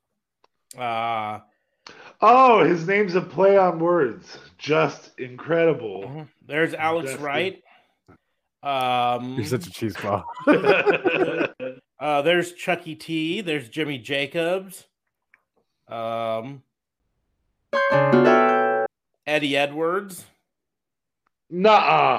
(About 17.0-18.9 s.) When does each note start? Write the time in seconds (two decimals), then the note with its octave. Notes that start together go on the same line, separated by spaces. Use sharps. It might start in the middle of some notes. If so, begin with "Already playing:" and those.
17.73 C#5 C6 G6
17.90 C#3 D4 C6
18.12 B3 F4 F#4
18.24 A4 B4 C#5 E5 G5 F6
18.49 G6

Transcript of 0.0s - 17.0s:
Uh, oh, his name's a play on words. Just incredible. there's Alex Justin. Wright. Um, You're such a cheeseball. uh, there's Chucky T. There's Jimmy Jacobs. Um,